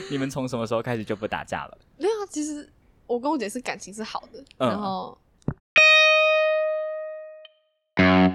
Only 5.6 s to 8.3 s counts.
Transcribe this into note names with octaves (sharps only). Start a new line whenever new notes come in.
D#5
F#2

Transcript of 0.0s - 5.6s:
你们从什么时候开始就不打架了？没有啊，其实我跟我姐是感情是好的，嗯然后